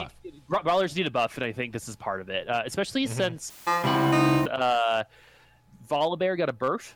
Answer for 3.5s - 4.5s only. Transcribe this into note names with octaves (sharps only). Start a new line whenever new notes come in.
F3
C#2 E3 G3 C4 E4 F#5
D#4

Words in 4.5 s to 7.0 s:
uh, Volibear got a